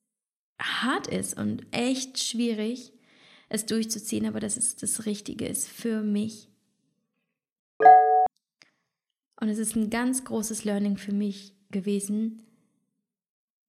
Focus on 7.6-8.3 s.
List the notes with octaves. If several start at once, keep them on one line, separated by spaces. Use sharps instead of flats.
A4 D5 F#5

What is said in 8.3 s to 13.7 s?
Und es ist ein ganz großes Learning für mich gewesen,